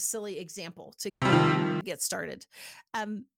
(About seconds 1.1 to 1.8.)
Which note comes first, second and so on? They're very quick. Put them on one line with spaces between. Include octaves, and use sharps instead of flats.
C3 G3 F3 D#3